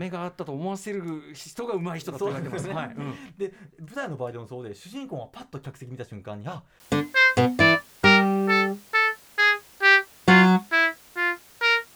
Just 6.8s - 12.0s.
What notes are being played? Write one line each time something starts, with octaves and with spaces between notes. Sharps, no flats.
D3 D4
C5
B2 B3
E3 E4 D5
G3 G4 A#4
A4
A4
G#4
G4
F#3 F4 F#4
E4
F4
A#4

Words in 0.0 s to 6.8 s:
目が合ったと思わせる人が上手い人だと言われてますね。はい、で舞台の場合でもそうで主人公がパッと客席見た瞬間にあ